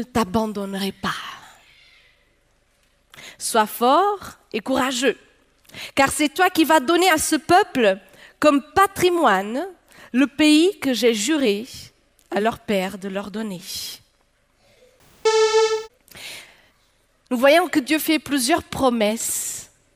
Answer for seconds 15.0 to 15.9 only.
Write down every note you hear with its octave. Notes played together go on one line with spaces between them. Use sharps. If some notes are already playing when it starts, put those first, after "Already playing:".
A4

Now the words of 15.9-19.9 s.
Nous voyons que Dieu fait plusieurs promesses